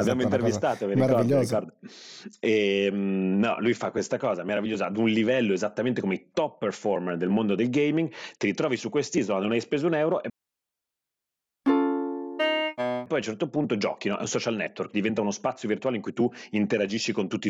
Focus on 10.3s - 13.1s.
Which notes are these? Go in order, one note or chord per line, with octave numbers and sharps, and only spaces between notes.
C#4 F4 A4
D#4
B2